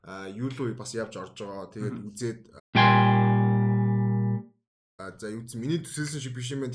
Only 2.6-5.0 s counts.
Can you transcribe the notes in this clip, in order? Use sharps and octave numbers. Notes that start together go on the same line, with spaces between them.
A#2 G3 G5 G#5 C6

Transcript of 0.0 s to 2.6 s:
юу л бас явж орж байгаа. Тэгээд үзээд